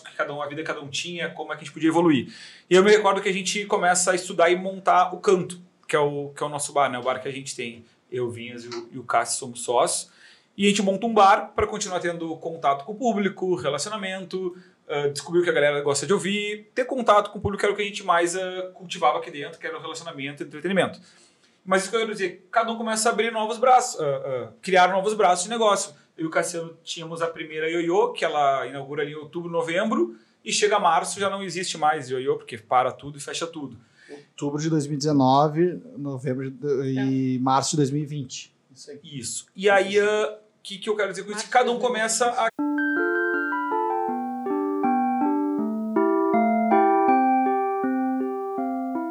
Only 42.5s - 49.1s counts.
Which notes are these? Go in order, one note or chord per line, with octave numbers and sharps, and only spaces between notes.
D4
G6
F4 A4 F6
G6
D4 F6
B5
F4 A4 A5
G5
B3
D4 G4
B3 G5
D4 G4
A3
E4 G4
A3 F5
E4 G4 G5
C4 G5
G4
C4
G4
C4 F5
E4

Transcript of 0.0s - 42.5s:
que cada um, a vida que cada um tinha, como é que a gente podia evoluir. E eu me recordo que a gente começa a estudar e montar o canto, que é o, que é o nosso bar, né? o bar que a gente tem. Eu, Vinhas e o, e o Cássio somos sócios. E a gente monta um bar para continuar tendo contato com o público, relacionamento, ah, descobrir o que a galera gosta de ouvir, ter contato com o público que era o que a gente mais ah, cultivava aqui dentro, que era o relacionamento e entretenimento. Mas isso que eu quero dizer, cada um começa a abrir novos braços, ah, criar novos braços de negócio. Eu e o Cassiano tínhamos a primeira Ioiô, que ela inaugura ali em outubro, novembro, e chega março já não existe mais Ioiô, porque para tudo e fecha tudo. Outubro de 2019, novembro de- e março de 2020. Isso aí. Isso. E aí, que, que eu quero dizer com isso? Que cada um começa a